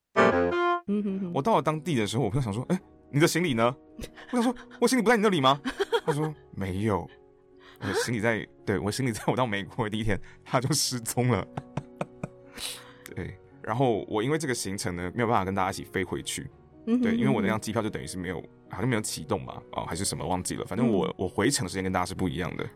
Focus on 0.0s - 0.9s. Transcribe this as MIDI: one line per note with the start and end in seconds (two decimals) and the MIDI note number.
0.17 0.31 42
0.17 0.31 46
0.17 0.31 53
0.17 0.31 55
0.17 0.31 57
0.32 0.47 41
0.52 0.74 65